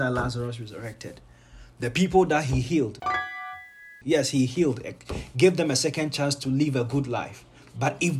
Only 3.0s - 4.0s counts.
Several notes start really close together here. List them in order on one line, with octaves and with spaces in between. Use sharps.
F#5 D6 B6 G#6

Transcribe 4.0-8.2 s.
yes, he healed, eh, gave them a second chance to live a good life. But if